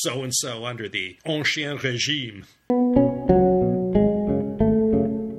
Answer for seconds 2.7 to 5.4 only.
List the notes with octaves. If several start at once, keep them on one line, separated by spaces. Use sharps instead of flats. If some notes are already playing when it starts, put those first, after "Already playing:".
Already playing: B3
B2 C#4
C#2 F#3
B2
G#1 G#3
F#2 C#3
G#1 A3
F#2 C#3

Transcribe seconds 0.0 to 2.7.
so and so under the Ancien Regime.